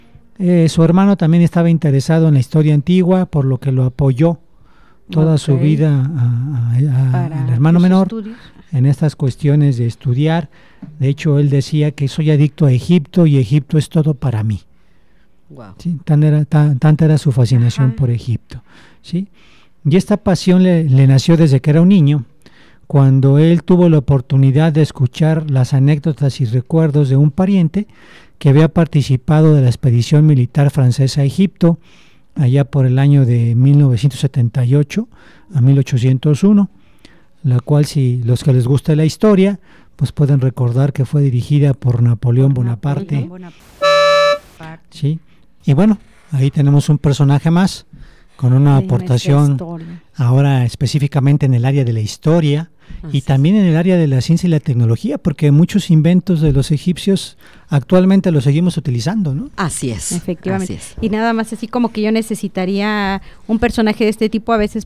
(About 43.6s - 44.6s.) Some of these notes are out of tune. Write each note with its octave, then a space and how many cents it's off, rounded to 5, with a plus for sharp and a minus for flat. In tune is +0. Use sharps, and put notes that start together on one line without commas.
D5 -25 E6 +0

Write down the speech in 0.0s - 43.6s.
Eh, su hermano también estaba interesado en la historia antigua, por lo que lo apoyó toda su vida al hermano menor en estas cuestiones de estudiar. De hecho, él decía que soy adicto a Egipto y Egipto es todo para mí. tan era, tanta era su fascinación por Egipto. ¿sí? Y esta pasión le, le nació desde que era un niño, cuando él tuvo la oportunidad de escuchar las anécdotas y recuerdos de un pariente que había participado de la expedición militar francesa a Egipto allá por el año de 1978 a 1801, la cual si los que les gusta la historia, pues pueden recordar que fue dirigida por Napoleón Bonaparte.